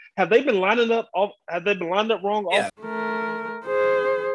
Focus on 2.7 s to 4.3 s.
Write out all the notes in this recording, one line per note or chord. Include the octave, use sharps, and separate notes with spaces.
A3 A#4
G#4 C5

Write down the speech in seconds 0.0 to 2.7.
Have they been lining up? All, have they been lined up wrong all yeah.